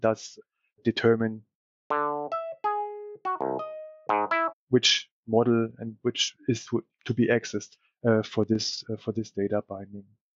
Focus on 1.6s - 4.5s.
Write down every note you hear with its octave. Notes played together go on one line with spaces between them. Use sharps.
D3
E5
G#4
F#4
C2
D#5
G#2
E4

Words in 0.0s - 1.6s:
thus determine